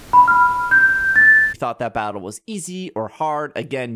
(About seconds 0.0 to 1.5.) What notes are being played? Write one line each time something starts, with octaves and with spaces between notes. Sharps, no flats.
B5
F6
G6
A6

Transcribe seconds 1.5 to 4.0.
thought that battle was easy or hard, again,